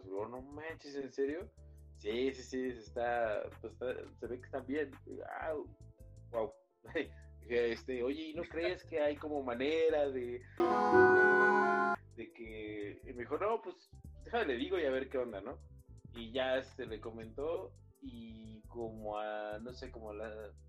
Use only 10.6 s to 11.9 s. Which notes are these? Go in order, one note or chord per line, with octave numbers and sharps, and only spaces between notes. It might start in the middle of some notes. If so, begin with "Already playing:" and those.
Already playing: B3 F4
G#3
F#4 B4
G#3
G#3
F4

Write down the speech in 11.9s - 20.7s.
de que y me dijo, no, pues déjame le digo y a ver qué onda, ¿no? Y ya se le comentó y como a, no sé, como a la,